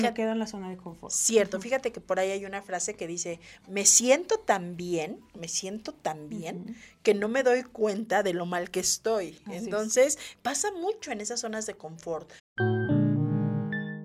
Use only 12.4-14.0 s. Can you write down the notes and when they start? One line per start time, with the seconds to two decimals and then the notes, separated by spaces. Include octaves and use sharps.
12.58 A2 F#4 G6
12.89 A#2 D3 G#3 D4
13.20 D#3 G#3
13.72 A6